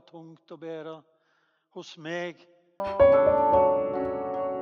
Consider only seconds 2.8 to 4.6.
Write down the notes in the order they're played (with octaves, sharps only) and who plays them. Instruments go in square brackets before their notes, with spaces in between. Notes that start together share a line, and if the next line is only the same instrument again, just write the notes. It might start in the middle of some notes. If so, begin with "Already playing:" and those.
Already playing: [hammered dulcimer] G3
[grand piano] C#5
[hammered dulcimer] D4 A4
[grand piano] D5
[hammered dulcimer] F#3 [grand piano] C#5
[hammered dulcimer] C#4 F#4
F#3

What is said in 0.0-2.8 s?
tungt å bære. Hos meg